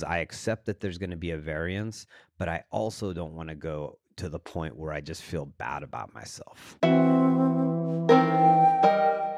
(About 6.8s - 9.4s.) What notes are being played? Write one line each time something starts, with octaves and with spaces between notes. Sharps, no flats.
E3 C4 F#4 E5
D#3 C4 A#4 G5
G3 A#4 D#5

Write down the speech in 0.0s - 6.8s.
I accept that there's going to be a variance but I also don't want to go to the point where I just feel bad about myself.